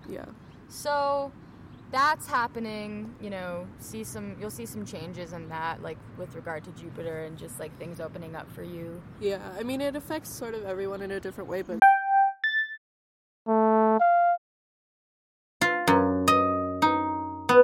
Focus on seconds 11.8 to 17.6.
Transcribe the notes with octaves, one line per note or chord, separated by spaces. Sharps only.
G5
A6
A3
F5
F4
F#2
D#5
D#4
B3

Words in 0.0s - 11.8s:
yeah. So that's happening, you know, see some you'll see some changes in that like with regard to Jupiter and just like things opening up for you. Yeah. I mean, it affects sort of everyone in a different way, Mm-hmm.